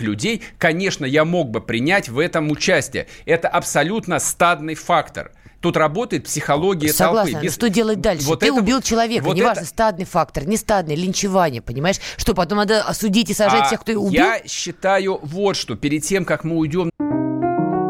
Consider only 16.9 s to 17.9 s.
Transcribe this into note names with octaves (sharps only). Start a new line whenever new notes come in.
D4
C3 D#4
F4
D#3 F#3
F#4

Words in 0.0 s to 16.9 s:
людей, конечно, я мог бы принять в этом участие. Это абсолютно стадный фактор. Тут работает психология Согласна. толпы. Без... что делать дальше? Вот Ты это... убил человека, вот неважно, это... стадный фактор, не стадный, линчевание, понимаешь? Что, потом надо осудить и сажать а всех, кто убил? Я считаю вот что, перед тем, как мы уйдем